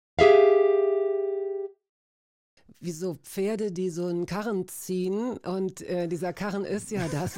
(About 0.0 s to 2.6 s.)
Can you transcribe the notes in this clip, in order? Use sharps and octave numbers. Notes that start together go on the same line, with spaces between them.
G4 G#4 E5 F5